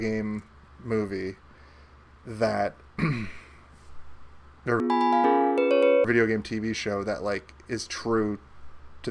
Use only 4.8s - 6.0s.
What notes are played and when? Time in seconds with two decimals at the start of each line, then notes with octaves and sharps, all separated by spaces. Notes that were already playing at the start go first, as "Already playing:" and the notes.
Already playing: B3 F4 G#4
4.90 G#5 B5
5.01 G#5 B5
5.13 F5 G#5
5.24 C#4 F4 G#4 A#4
5.58 B4
5.71 C#5
5.83 B4